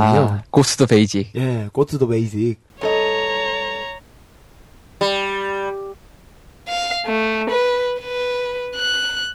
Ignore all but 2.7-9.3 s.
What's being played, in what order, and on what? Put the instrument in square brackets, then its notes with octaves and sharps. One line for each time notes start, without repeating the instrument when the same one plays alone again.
[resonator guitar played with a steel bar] G2 A4 D#5 [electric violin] C#5 A#5
[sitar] G3
[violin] F5
A3
B4
B4
F#6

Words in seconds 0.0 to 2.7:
아, Go to the basic, 예, Go to the basic.